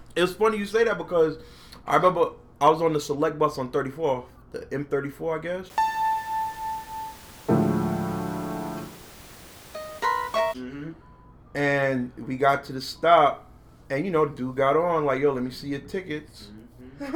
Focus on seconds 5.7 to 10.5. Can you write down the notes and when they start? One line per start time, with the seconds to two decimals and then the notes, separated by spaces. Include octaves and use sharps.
5.78 A5
7.49 D2 A2 F3 G#3 A3
9.75 D#5
10.02 A#4 B4 B5 C6
10.34 A#4 D#5 E5 C#6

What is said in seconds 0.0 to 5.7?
It's funny you say that because I remember I was on the select bus on 34, the M34, I guess.